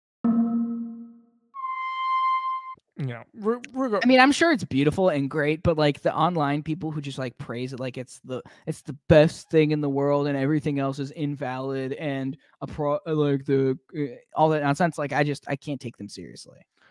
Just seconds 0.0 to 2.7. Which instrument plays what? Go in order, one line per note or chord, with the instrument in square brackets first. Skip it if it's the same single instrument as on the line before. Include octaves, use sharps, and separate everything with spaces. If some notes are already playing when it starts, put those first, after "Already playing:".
[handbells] A#3
[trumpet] C6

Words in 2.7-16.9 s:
you know, we're, we're I mean, I'm sure it's beautiful and great, but like the online people who just like praise it like it's the it's the best thing in the world and everything else is invalid and a pro uh, like the uh, all that nonsense. Like I just I can't take them seriously.